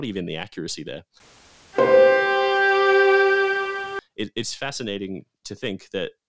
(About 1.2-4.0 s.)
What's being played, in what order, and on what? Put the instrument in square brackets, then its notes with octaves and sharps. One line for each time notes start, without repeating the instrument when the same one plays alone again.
[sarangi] G4 [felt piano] C5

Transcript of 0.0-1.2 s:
even the accuracy there.